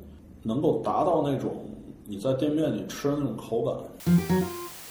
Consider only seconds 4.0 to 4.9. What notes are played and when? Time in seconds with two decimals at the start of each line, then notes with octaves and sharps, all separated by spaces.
4.06 F3
4.18 G4
4.29 F#3
4.41 F4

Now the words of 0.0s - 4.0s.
能够达到那种你在店面里吃的那种口感。